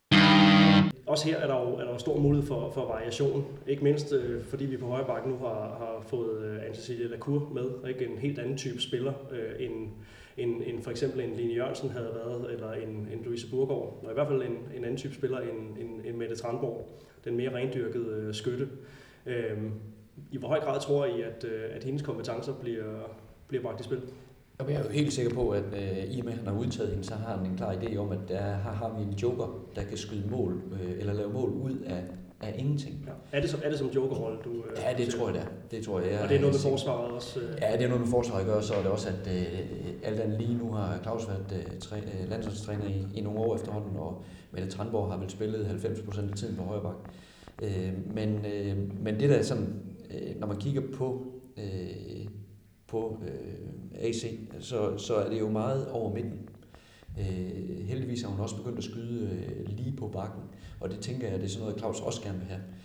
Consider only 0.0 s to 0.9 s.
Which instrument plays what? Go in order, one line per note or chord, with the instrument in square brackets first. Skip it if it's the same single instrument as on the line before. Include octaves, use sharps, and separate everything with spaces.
[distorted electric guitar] G2 [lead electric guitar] D#3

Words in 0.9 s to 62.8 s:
også her er der jo, er der jo stor mulighed for, for variation. Ikke mindst øh, fordi vi på højre bakke nu har, har fået øh, Anne-Cecilie Lacour med. Ikke en helt anden type spiller øh, end, end, end for eksempel en Line Jørgensen havde været, eller en, en Louise Burgård, Og i hvert fald en, en anden type spiller end, end, end Mette Tranborg, den mere rendyrkede øh, skytte. Øhm, I hvor høj grad tror I, at, øh, at hendes kompetencer bliver, bliver bragt i spil? Jeg er jo helt sikker på, at øh, i og med, at han har udtaget hende, så har han en klar idé om, at der har, har vi en joker, der kan skyde mål, øh, eller lave mål ud af, af ingenting. Ja. Er, det som, er det som jokerrolle, du øh, Ja, det ser? tror jeg da. Det tror jeg. jeg Og det er noget med forsvaret også? Øh, Ja, det er noget med forsvaret at gøre, så er det også, at øh, alt andet lige nu har Claus været øh, træ, øh, landsholdstræner i, i nogle år efterhånden, og Mette Tranborg har vel spillet 90% af tiden på højre bak. Øh, men, øh, men det der er sådan, øh, når man kigger på, øh, på øh, AC, så, så er det jo meget over midten. Øh, heldigvis har hun også begyndt at skyde øh, lige på bakken, og det tænker jeg, det er sådan noget, Claus også gerne vil have.